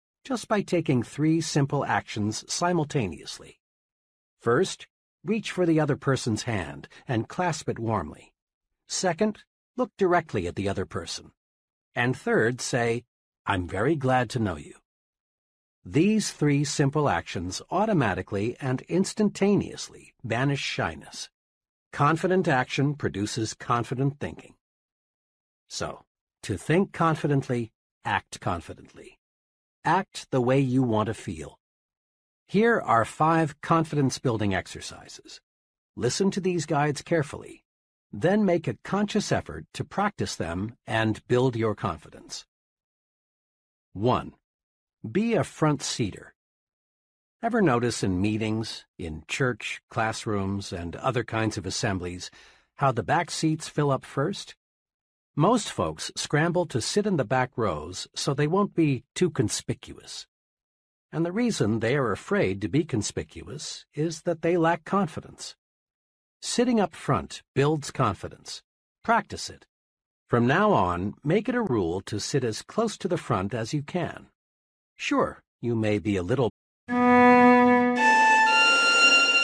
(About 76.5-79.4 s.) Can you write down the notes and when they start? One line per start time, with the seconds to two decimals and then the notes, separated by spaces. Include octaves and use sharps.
76.92 B3
77.98 A5
78.52 F6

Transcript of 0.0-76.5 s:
just by taking three simple actions simultaneously. First, reach for the other person's hand and clasp it warmly. Second, look directly at the other person. And third, say, I'm very glad to know you. These three simple actions automatically and instantaneously banish shyness. Confident action produces confident thinking. So, to think confidently, act confidently. Act the way you want to feel. Here are five confidence-building exercises. Listen to these guides carefully. Then make a conscious effort to practice them and build your confidence. 1. Be a front seater. Ever notice in meetings, in church, classrooms, and other kinds of assemblies, how the back seats fill up first? Most folks scramble to sit in the back rows so they won't be too conspicuous. And the reason they are afraid to be conspicuous is that they lack confidence. Sitting up front builds confidence. Practice it. From now on, make it a rule to sit as close to the front as you can. Sure, you may be a little